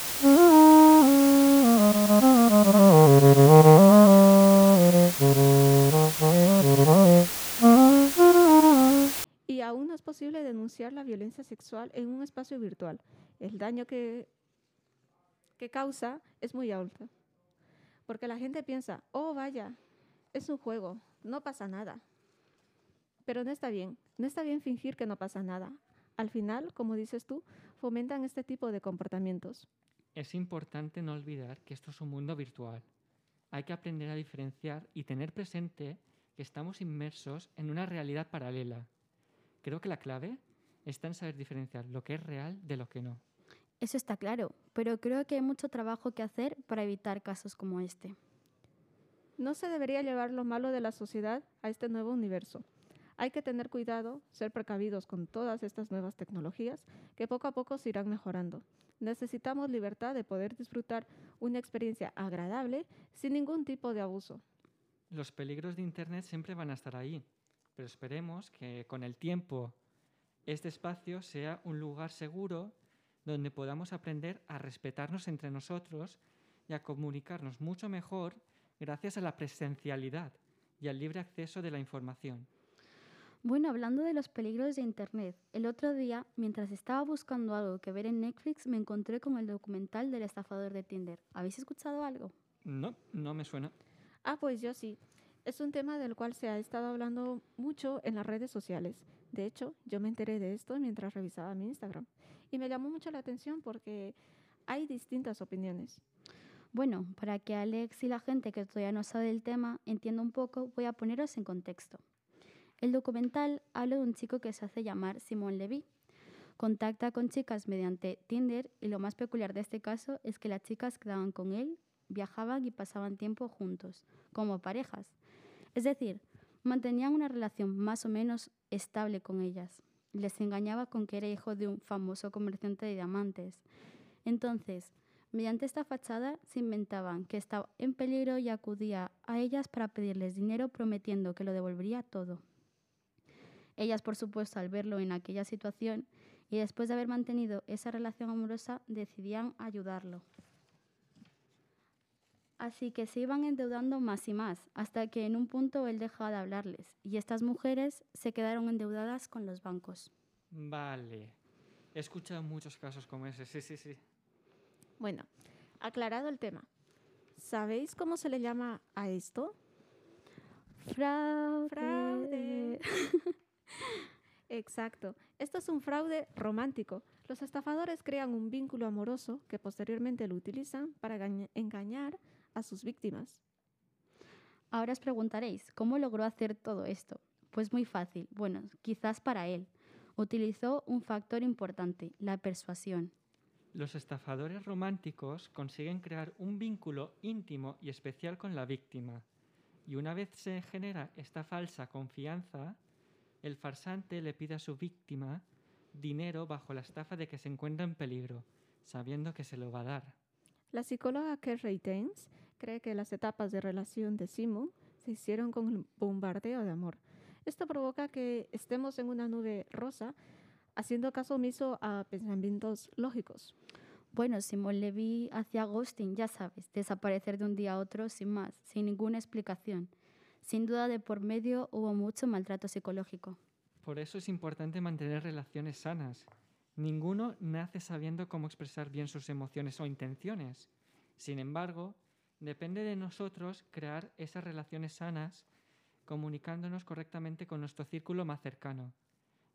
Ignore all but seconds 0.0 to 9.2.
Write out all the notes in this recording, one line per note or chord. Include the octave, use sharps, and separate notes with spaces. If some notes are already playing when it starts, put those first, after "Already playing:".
C#4
F4
D#4
C4
C#4
A#3
G#3
G#3
G#3
C4
A#3
G#3
G3
G#3
G3
D#3
C#3
C#3
C#3
D#3
D#3
G3
G#3
G3
F3
F3
C#3
C#3
D#3
D#3
F3
G3
C#3
C#3
D#3
G3
F3
A#3
C4
C#4
F4
F4
D#4
D#4
C4
C#4